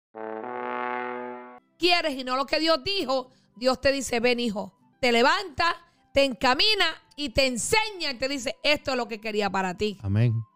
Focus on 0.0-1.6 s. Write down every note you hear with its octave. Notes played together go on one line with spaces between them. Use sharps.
A2
B2